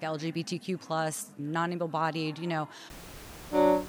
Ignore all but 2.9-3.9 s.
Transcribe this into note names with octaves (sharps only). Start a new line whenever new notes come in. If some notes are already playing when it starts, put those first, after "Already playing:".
F#3 D4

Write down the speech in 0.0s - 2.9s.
LGBTQ, non able bodied, you know,